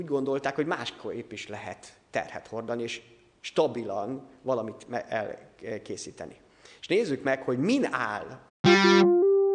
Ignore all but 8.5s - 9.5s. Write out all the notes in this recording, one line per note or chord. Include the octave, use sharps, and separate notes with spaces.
G3 F4
G4
F4
G4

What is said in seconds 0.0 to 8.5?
gondolták, hogy másképp is lehet terhet hordani, és stabilan valamit elkészíteni. És nézzük meg, hogy min áll